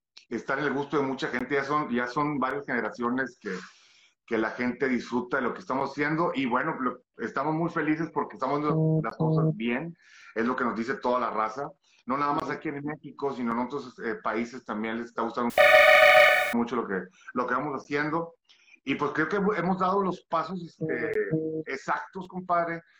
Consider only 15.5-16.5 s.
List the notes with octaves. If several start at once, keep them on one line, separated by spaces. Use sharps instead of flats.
D5 D#5 F#5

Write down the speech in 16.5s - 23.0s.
mucho lo que, lo que vamos haciendo. Y pues creo que hemos dado los pasos este, exactos, compadre.